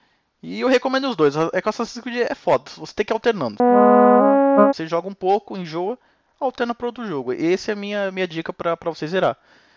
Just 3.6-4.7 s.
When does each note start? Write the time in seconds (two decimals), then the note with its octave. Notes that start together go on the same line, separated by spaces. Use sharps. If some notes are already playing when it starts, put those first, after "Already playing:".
Already playing: B3
3.70 G#3
4.21 C#4
4.57 G#3